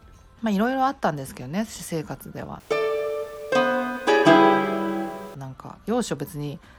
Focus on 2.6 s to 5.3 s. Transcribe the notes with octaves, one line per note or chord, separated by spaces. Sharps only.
A4 D5
B3 C5
E4 G4 G#4 C#5 D5
F#3 G3 E4 G4 G#4 B4